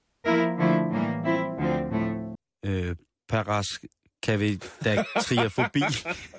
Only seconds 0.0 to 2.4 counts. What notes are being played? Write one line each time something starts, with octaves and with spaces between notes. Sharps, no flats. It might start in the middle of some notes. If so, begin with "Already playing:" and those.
F3 A#3 E4 A#4
D3 F3 A3 E4
A2 E3 G3 A#3
F3 C4 E4
D2 D3 F3 C4
A2 F3 A3 E4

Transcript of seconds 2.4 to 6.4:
øh, paraskavidatriafobi